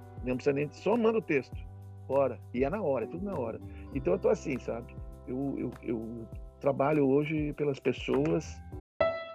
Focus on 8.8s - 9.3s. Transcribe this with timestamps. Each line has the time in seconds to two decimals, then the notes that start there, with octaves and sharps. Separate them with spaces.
9.00 E5